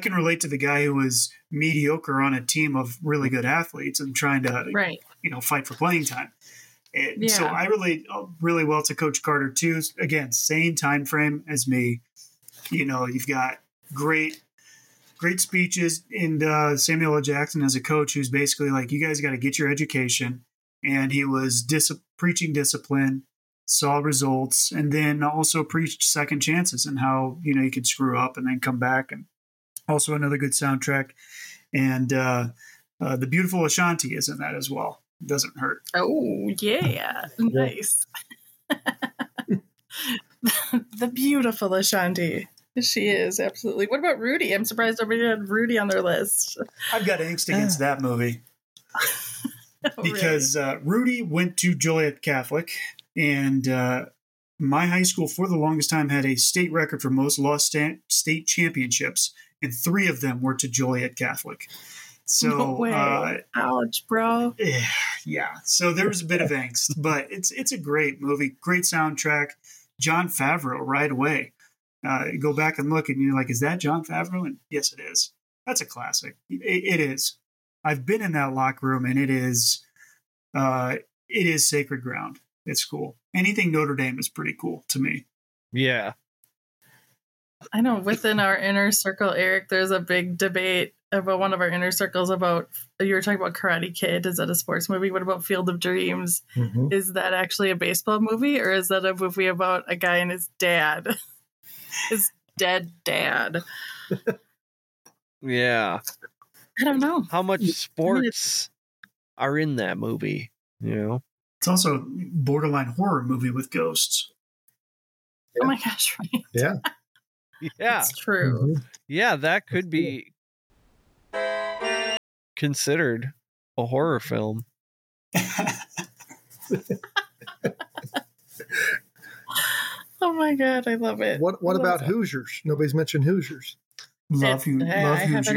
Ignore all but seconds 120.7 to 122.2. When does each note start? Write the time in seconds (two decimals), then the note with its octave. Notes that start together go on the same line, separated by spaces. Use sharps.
121.34 G#3 E4 C5 B5
121.81 A3 A#3 G4 F7